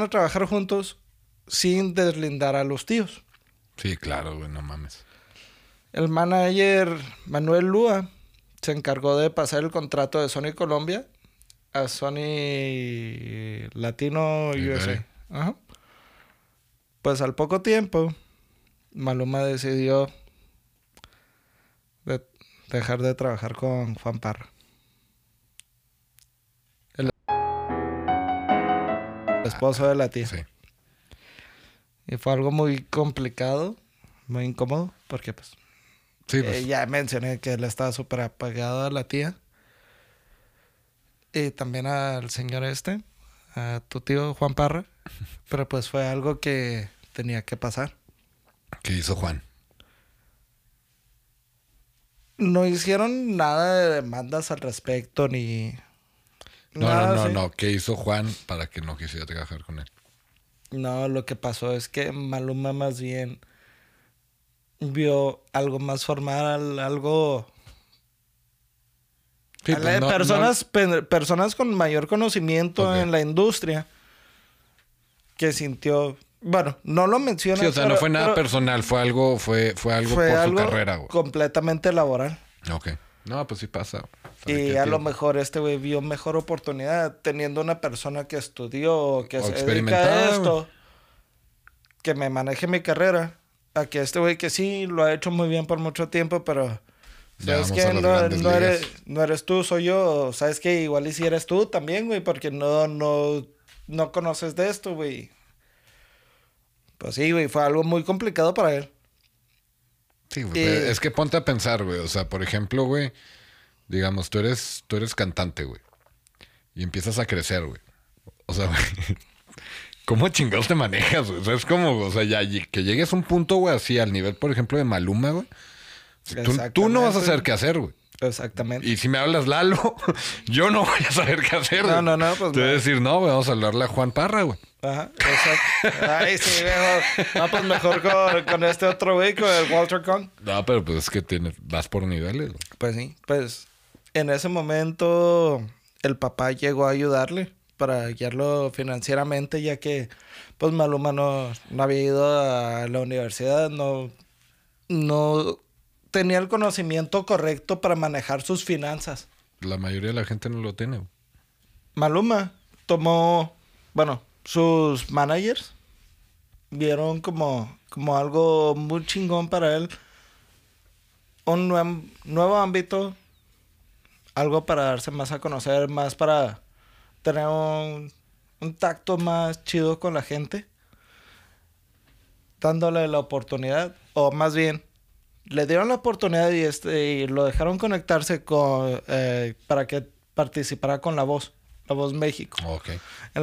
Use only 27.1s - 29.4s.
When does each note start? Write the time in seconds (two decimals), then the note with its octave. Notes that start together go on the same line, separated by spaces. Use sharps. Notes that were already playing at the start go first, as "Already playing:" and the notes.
27.29 E1 G#5
27.69 E2 C3 E3
28.08 F#2 F#5
28.28 F#5
28.48 E3 G#3 C4 D#4 F#5
28.69 F#5
28.88 A2 E5
29.28 G#3 D#4 E5